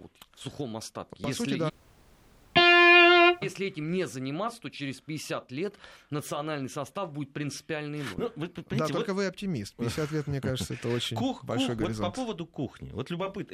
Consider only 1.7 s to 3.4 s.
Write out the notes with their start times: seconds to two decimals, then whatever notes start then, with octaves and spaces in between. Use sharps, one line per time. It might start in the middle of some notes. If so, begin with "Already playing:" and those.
2.57 F4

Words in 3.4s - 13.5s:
если этим не заниматься, то через 50 лет национальный состав будет принципиально иной. Ну, вы, да, вот... только вы оптимист. 50 лет, мне кажется, это очень Кух, большой кух, горизонт. Вот по поводу кухни. Вот любопытно,